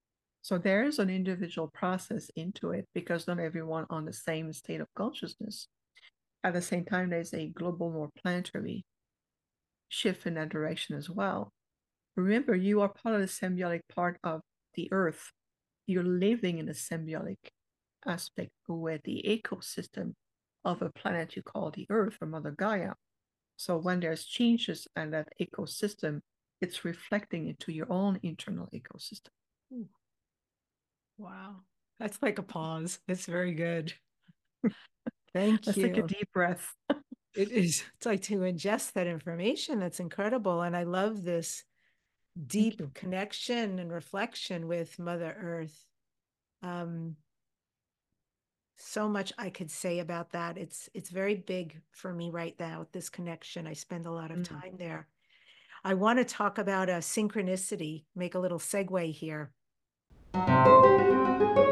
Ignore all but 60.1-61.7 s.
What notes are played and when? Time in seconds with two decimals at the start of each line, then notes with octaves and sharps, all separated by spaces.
60.34 F#3
60.47 C3
60.65 C5
60.83 G4
60.98 F#4
61.10 C4
61.25 F#4
61.40 G#4
61.56 C#5